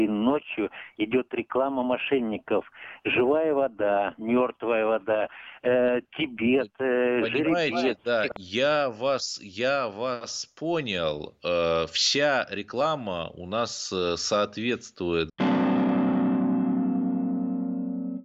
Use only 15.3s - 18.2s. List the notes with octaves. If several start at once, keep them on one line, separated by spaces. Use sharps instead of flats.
F#3 G3 A#3 C4 D4